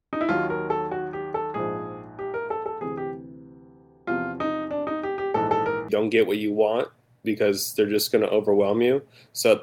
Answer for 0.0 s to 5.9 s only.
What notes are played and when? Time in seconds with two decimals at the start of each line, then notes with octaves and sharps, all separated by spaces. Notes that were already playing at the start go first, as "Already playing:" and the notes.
0.13 D#4
0.21 E4
0.29 D#2 D#3 F#3 F4
0.50 A#4
0.70 A4
0.91 F#4
1.13 G4
1.34 A4
1.54 A#1 G#2 F3 G#4
2.19 G4
2.34 A#4
2.50 A4
2.66 A4
2.81 D2 C3 E3 G#4
2.97 G4
4.07 E2 C3 F3 F4
4.40 D#4
4.71 D4
4.87 D#4
5.03 G4
5.18 G4
5.34 A#1 G#2 E3 A4
5.51 A4
5.66 A#4